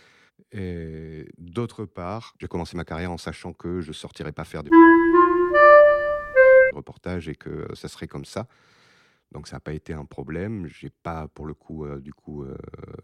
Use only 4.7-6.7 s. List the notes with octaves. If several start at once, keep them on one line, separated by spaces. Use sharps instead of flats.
E4
F4
D5
C5